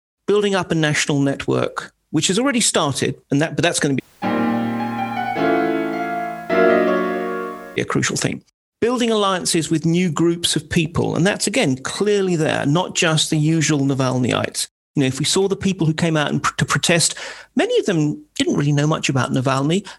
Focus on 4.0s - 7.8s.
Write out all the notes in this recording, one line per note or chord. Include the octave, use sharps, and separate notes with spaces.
A#2 G3 C4 D#4 G#5
G#5
G5
F#5
E3 A3 C#4 F4
F5
F#3 A#3 D4 F4 E5
D#5
C#5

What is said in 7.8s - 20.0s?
be a crucial thing. Building alliances with new groups of people, and that's again clearly there, not just the usual Navalnyites. You know, if we saw the people who came out pr- to protest, many of them didn't really know much about Navalny.